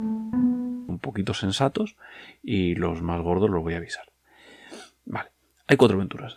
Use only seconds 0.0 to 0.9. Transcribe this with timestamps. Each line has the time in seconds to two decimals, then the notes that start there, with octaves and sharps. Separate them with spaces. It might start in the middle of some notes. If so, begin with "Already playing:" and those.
Already playing: A3
0.33 B3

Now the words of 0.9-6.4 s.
un poquito sensatos y los más gordos los voy a avisar. Vale, hay cuatro aventuras.